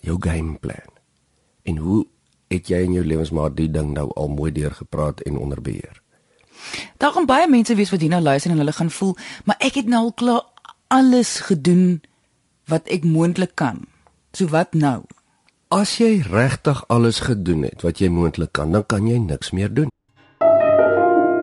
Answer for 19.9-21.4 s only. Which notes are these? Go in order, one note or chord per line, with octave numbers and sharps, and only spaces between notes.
E5
D#5
A#4
F4
D#4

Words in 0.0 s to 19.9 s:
Jou game plan? En hoe het jy in jou lewensmaat die ding nou al mooi deurgepraat en onder beheer? Daar gaan baie mense wees wat hierna luister en hulle gaan voel, maar ek het nou al klaar alles gedoen wat ek moontlik kan. So wat nou? As jy regtig alles gedoen het wat jy moontlik kan, dan kan jy niks meer doen